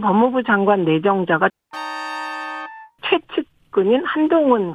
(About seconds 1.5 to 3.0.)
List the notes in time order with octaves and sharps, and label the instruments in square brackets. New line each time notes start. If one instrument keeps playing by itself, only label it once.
[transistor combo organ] D#4 C#5 G5 [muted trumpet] A5 [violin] A#5